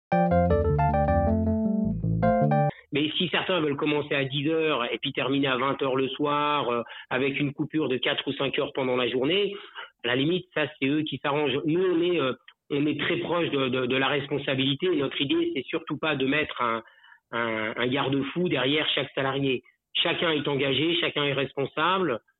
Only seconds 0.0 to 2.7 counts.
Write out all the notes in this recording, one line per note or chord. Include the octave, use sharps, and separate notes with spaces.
F3 D5 G5
F2 C5 F5
D2 A4 D5
A4
D3
F5 A5
D2 D5 G5
F2 D5 G5
A3
A3
G3
A1
A1
A3 C5 F5
D3
D5 G5